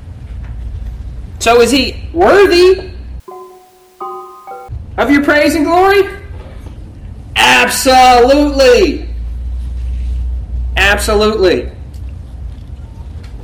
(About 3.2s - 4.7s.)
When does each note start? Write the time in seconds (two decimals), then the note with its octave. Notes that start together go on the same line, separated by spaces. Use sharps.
3.28 F#4 F#5
4.00 F#4 G5 C6 D#6
4.47 B4 G5